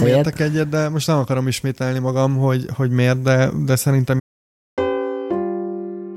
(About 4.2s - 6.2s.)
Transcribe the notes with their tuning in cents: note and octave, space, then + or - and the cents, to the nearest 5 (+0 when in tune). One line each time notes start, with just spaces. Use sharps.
C#4 +0 G4 +0 B4 +45
G3 +0 F4 +0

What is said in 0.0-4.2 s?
nem értek egyet, de most nem akarom ismételni magam, hogy, hogy miért, de, de szerintem